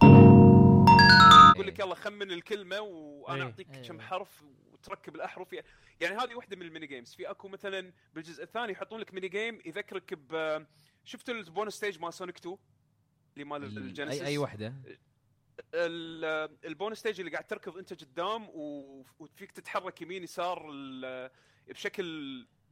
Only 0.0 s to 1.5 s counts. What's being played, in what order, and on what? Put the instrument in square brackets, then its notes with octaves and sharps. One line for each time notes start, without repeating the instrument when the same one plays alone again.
[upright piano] G#1 F#2 C#3 F#3 A#3 [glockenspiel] A#5
[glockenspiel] A#5
G#6
F#6
E6
D#6